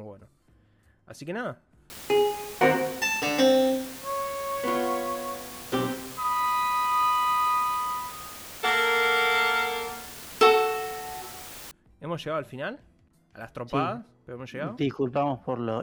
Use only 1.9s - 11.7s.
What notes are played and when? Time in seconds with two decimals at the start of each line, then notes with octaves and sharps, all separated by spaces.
2.10 G#4
2.61 D#2 C4 F#4 A#4 F#5
3.02 A5
3.22 D3
3.38 C4
4.05 C#5
4.64 B3 F4
5.72 B1 C4 G4
6.19 B5 D#6
8.64 A#3 A4 A#4 F#5
10.41 F#4 A4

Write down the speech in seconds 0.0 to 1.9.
bueno. Así que nada,